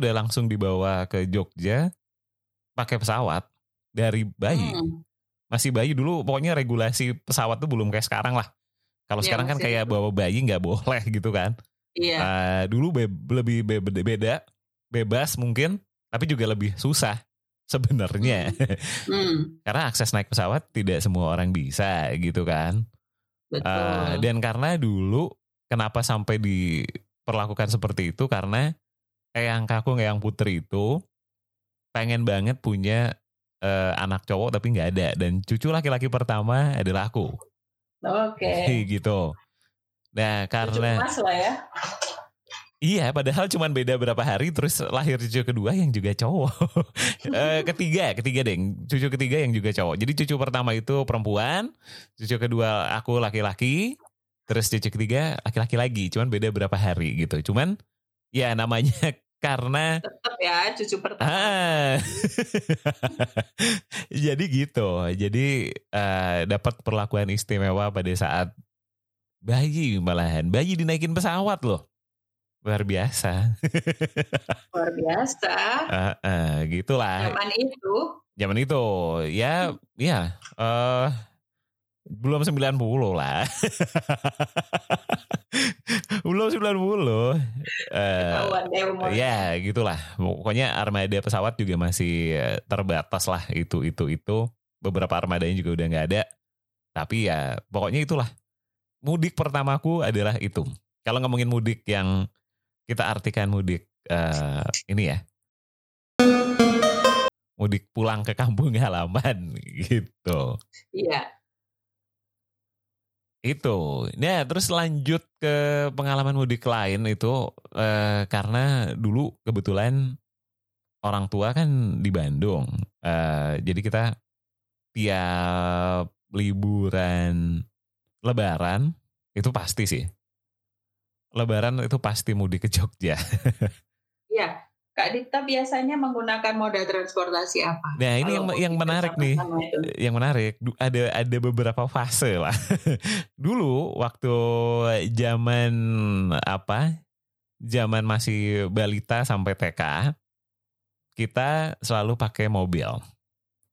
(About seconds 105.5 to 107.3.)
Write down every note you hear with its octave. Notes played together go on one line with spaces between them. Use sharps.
B3
A#3
D#5
C5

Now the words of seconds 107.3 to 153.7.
mudik pulang ke kampung halaman gitu. Iya. Itu. Nah, terus lanjut ke pengalaman mudik lain itu eh, karena dulu kebetulan orang tua kan di Bandung. Eh, jadi kita tiap liburan lebaran itu pasti sih. Lebaran itu pasti mudik ke Jogja. Kak Dita biasanya menggunakan moda transportasi apa? Nah, ini yang yang menarik nih. itu. yang menarik ada ada beberapa fase lah. Dulu waktu zaman apa? Zaman masih balita sampai TK, kita selalu pakai mobil.